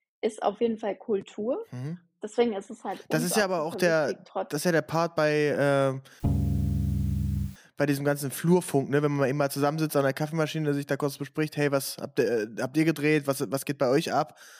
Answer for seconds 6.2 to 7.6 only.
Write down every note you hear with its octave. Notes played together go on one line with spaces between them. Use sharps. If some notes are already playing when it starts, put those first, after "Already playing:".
D2 G2 C#3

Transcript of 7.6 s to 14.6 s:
bei diesem ganzen Flurfunk, ne, wenn man eben mal zusammensitzt an der Kaffeemaschine, sich da kurz bespricht, hey, was habt ihr, äh, habt ihr gedreht, was, was geht bei euch ab?